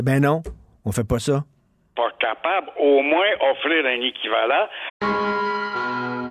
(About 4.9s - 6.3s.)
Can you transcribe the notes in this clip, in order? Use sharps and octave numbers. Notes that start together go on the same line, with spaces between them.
G#3 B5 C#6 F6
B2